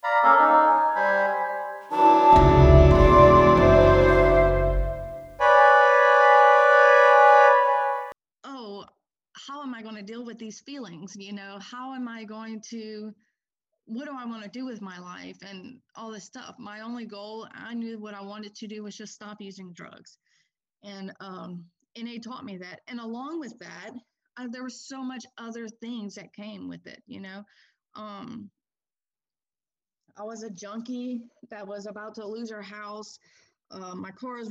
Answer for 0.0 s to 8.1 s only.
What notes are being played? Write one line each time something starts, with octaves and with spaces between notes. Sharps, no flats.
D5 F5 A#5 B5
A#3 C#4 A4 F5
D#4
G#5
G3 C5 G#5 B5
E3 F#3 D4 A5
F1 C#2 E5
F1 E2 G#3 D5 C6
F#1 C5 E5
E5
B4 C#5 D5 G#5 B5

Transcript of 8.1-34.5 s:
oh, how am I going to deal with these feelings? You know, how am I going to what do I want to do with my life and all this stuff. My only goal, I knew what I wanted to do was just stop using drugs. And um, NA taught me that. And along with that, I, there was so much other things that came with it, you know. Um, I was a junkie that was about to lose her house. Uh, my cars